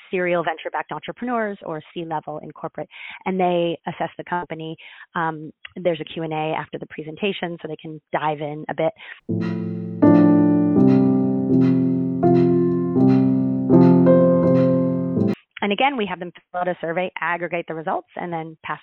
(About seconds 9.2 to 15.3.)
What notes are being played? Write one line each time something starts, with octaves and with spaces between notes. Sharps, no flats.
A2 F3
A2 F3 D4
C3 G3
C3 F3
C3 F3 F4
C3 G3
C3 F3
C5
C3 F3 C5
A2 G3